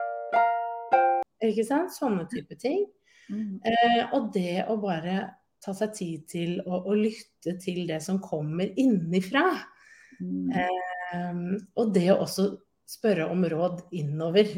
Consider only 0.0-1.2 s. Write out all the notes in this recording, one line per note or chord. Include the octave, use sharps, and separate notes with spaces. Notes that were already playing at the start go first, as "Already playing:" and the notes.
Already playing: A#4 D5 F5
A#4 F5 A#5
F4 C5 G5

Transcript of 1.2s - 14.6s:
Ikke sant. Sånne type ting. Mm. Eh, og det å bare ta seg tid til å, å lytte til det som kommer innifra. Mm. Eh, og det å også spørre om råd innover.